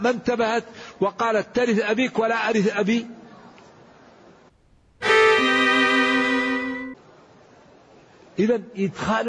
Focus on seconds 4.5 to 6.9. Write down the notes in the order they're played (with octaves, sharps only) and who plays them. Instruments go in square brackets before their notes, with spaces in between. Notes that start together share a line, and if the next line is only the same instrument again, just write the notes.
[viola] G4 D#5 [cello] A4 B4
[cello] C4 B4